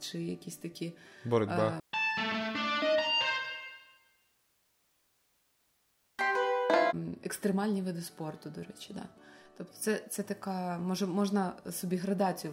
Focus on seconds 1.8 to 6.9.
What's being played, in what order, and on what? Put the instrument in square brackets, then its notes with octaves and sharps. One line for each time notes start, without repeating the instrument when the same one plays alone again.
[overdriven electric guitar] A5
A3
A3
D4
D#5
A#5
C5
[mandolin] G4 C6
B4
[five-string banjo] E4 F4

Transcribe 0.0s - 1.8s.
чи якісь такі Боротьба.